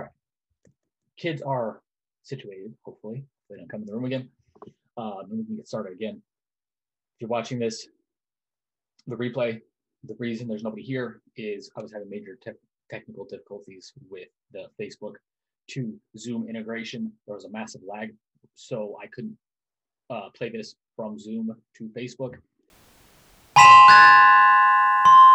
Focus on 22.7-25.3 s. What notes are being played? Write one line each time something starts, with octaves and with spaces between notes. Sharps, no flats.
G#5 B5 C6 B6 E7 F7
F#6 G#6 A6
C6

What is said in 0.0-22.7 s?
right. Kids are situated, hopefully. They don't come in the room again. Um, and we can get started again. If you're watching this, the replay, the reason there's nobody here is I was having major te- technical difficulties with the Facebook to Zoom integration. There was a massive lag, so I couldn't uh, play this from Zoom to Facebook.